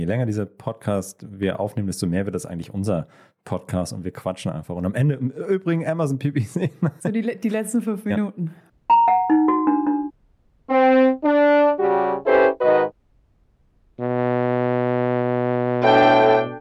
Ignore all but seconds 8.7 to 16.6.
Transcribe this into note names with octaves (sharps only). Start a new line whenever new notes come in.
A#5
F#5
D#4
F#4
D4
D4
C4
D4
C#3 G3 F#4 G4
C#4 E4 G4 A4 B4 C5
G#2 D#3 F#4 B4 D#5
B2
A2 D4 A4 G5